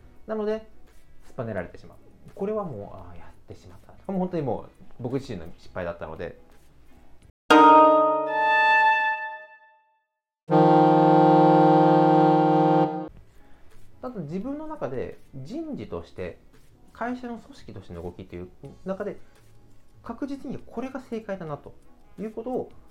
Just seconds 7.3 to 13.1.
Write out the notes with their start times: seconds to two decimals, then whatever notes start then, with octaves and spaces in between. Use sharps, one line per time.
7.50 D3 D#4 A#4 D#5
8.32 A5
10.50 D#3 F3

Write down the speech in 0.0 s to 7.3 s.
なので、スパネられてしまう。これはもう、ああ、やってしまった。もう本当にもう僕自身の失敗だったので、